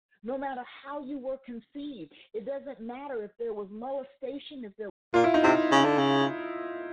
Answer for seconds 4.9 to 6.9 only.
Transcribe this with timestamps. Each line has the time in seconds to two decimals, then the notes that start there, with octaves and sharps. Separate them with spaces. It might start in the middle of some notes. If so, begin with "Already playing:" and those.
5.14 A#2 F4
5.24 E4
5.34 D#4
5.43 C3 E4
5.71 C#3
5.84 D3
5.98 C#3